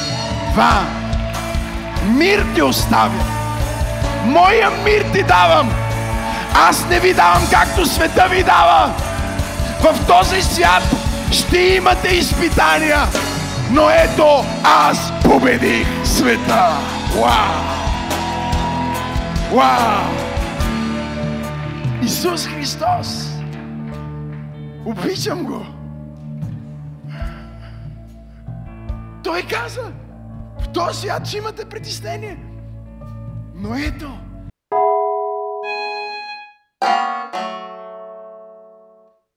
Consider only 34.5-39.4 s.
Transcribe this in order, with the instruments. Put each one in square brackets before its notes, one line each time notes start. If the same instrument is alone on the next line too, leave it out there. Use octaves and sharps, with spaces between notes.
[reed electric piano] G#4 [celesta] E5 F#5 B5
[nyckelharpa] G#5
[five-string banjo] A#3 B3 C#4 G5
F#3 A3